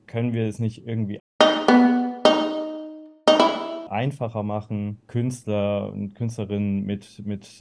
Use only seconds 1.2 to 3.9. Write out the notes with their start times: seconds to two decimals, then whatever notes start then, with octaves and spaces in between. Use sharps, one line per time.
1.41 D#4
1.68 B3
2.25 D#4
3.28 D#4
3.40 E4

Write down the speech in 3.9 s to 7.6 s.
einfacher machen, Künstler und Künstlerinnen mit, mit